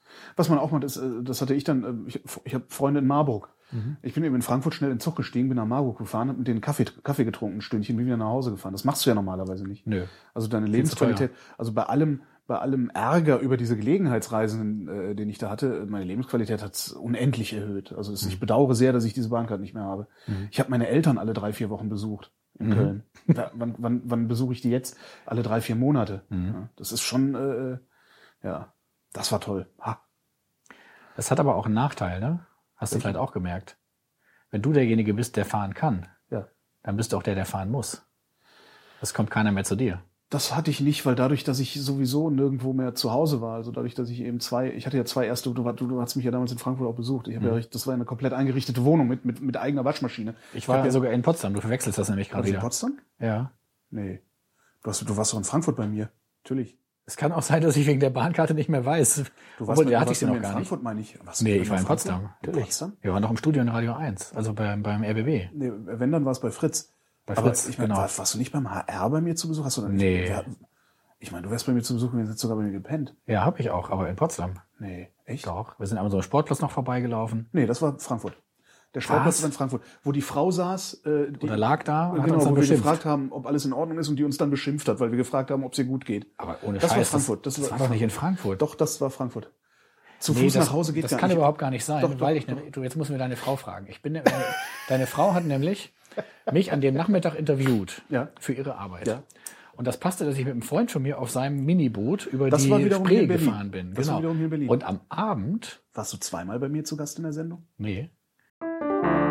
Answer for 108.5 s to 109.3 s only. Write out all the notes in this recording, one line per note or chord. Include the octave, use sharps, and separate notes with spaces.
E4
D4
G4
F4
D2 D3 F3 E4
D4